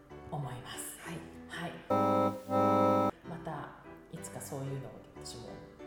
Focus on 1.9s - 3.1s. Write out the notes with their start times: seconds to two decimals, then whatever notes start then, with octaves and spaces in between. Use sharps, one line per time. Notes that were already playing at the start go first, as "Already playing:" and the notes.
Already playing: G#2 G3 C4
2.46 G#2 G3 C4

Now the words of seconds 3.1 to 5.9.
またいつかそういうのを私も